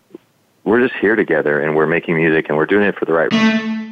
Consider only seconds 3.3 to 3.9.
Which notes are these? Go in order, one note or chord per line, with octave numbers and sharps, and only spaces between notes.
A3